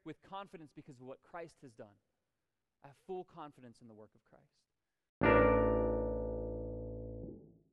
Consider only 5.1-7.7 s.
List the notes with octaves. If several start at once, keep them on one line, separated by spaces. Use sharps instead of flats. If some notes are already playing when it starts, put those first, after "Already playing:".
A1 D4 A#4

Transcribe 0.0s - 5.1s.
with confidence because of what Christ has done. I have full confidence in the work of Christ.